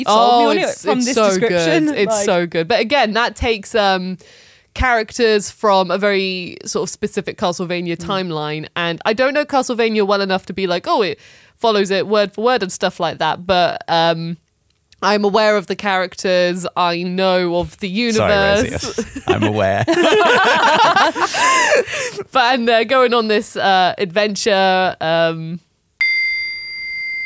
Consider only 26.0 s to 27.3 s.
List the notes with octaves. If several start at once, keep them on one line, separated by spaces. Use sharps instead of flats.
C7